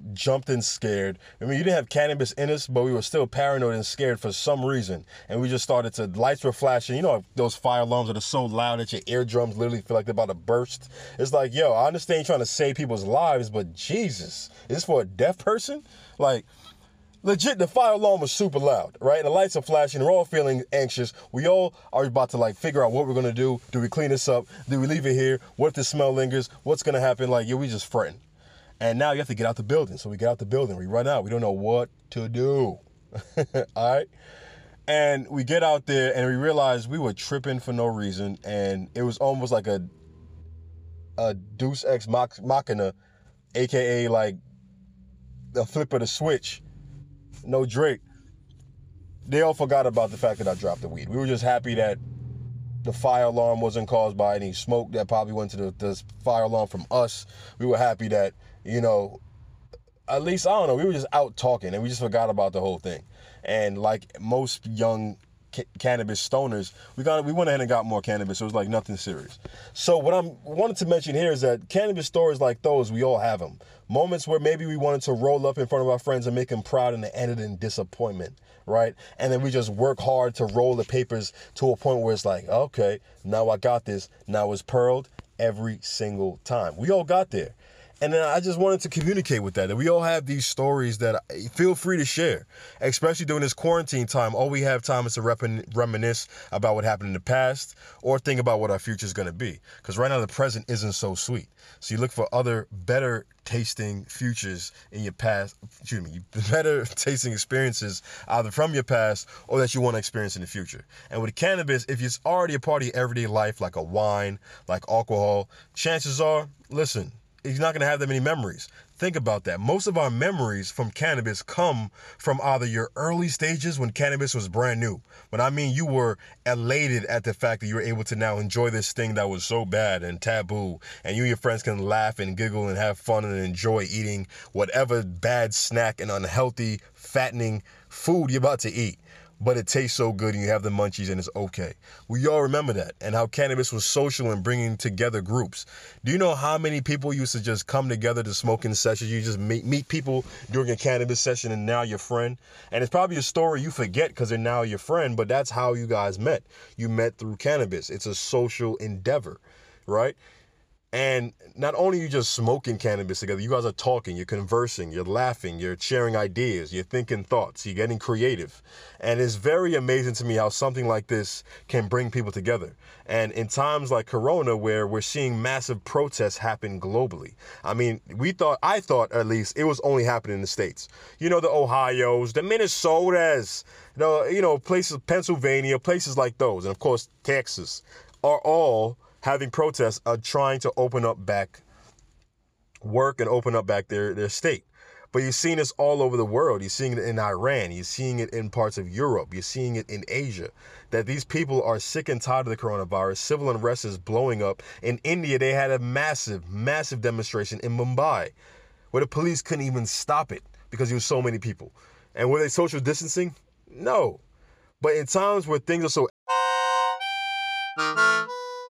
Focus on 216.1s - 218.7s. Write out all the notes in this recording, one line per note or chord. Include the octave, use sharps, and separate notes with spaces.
C5 F#5 A#5
G5
D#3 D6 F6
E3 A3 F6
B4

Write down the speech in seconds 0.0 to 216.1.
jumped and scared. I mean, you didn't have cannabis in us, but we were still paranoid and scared for some reason. And we just started to, lights were flashing. You know, those fire alarms that are so loud that your eardrums literally feel like they're about to burst. It's like, yo, I understand you're trying to save people's lives, but Jesus, is this for a deaf person? Like, legit, the fire alarm was super loud, right? And the lights are flashing. We're all feeling anxious. We all are about to like figure out what we're gonna do. Do we clean this up? Do we leave it here? What if the smell lingers? What's gonna happen? Like, yeah, we just fretting. And now you have to get out the building. So we get out the building. We run out. We don't know what to do. all right. And we get out there and we realize we were tripping for no reason. And it was almost like a a Deus Ex Machina, aka like the flip of the switch no Drake, they all forgot about the fact that I dropped the weed. We were just happy that the fire alarm wasn't caused by any smoke that probably went to the, the fire alarm from us. We were happy that, you know, at least, I don't know, we were just out talking and we just forgot about the whole thing. And like most young cannabis stoners, we got we went ahead and got more cannabis. So it was like nothing serious. So what I'm wanted to mention here is that cannabis stories like those, we all have them. Moments where maybe we wanted to roll up in front of our friends and make them proud and it ended in disappointment, right? And then we just work hard to roll the papers to a point where it's like, okay, now I got this. Now it's pearled every single time. We all got there. And then I just wanted to communicate with that. That we all have these stories that I, feel free to share, especially during this quarantine time. All we have time is to reminisce about what happened in the past or think about what our future is going to be. Because right now the present isn't so sweet. So you look for other better tasting futures in your past, excuse me, better tasting experiences either from your past or that you want to experience in the future. And with cannabis, if it's already a part of your everyday life, like a wine, like alcohol, chances are, listen, he's not going to have that many memories. Think about that. Most of our memories from cannabis come from either your early stages when cannabis was brand new. But I mean you were elated at the fact that you were able to now enjoy this thing that was so bad and taboo, and you and your friends can laugh and giggle and have fun and enjoy eating whatever bad snack and unhealthy, fattening food you're about to eat but it tastes so good and you have the munchies and it's okay. We all remember that and how cannabis was social and bringing together groups. Do you know how many people used to just come together to smoking sessions? You just meet, meet people during a cannabis session and now your friend. And it's probably a story you forget because they're now your friend, but that's how you guys met. You met through cannabis. It's a social endeavor, right? And not only you just smoking cannabis together, you guys are talking, you're conversing, you're laughing, you're sharing ideas, you're thinking thoughts, you're getting creative. And it's very amazing to me how something like this can bring people together. And in times like Corona, where we're seeing massive protests happen globally, I mean, we thought, I thought at least, it was only happening in the States. You know, the Ohio's, the Minnesotas, the, you know, places, Pennsylvania, places like those, and of course, Texas, are all having protests are trying to open up back work and open up back their, their state. But you're seeing this all over the world. You're seeing it in Iran. You're seeing it in parts of Europe. You're seeing it in Asia. That these people are sick and tired of the coronavirus. Civil unrest is blowing up. In India, they had a massive, massive demonstration in Mumbai where the police couldn't even stop it because there were so many people. And were they social distancing? No. But in times where things are so